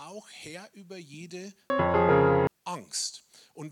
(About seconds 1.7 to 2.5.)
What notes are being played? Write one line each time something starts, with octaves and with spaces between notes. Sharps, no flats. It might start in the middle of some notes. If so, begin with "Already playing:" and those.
Already playing: C4 C#5
F2
F3 G#4
C#3 A#4